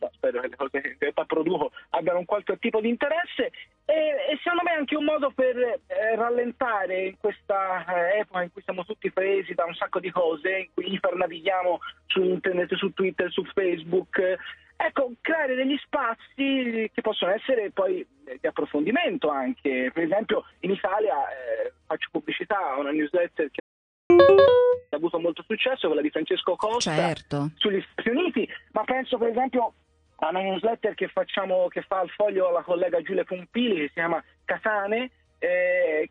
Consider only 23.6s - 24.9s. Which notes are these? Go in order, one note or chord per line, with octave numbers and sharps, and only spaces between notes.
F4
C#5
G4
C#5
B4